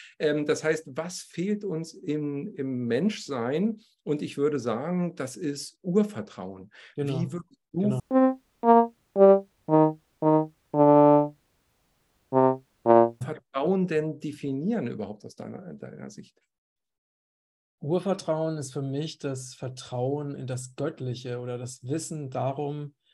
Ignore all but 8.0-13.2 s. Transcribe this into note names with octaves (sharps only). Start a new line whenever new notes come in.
C4
A#3
G3
D#3
D#3
D3
C3
A#2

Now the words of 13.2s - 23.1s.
Vertrauen denn definieren überhaupt aus deiner, deiner Sicht? Urvertrauen ist für mich das Vertrauen in das Göttliche oder das Wissen darum,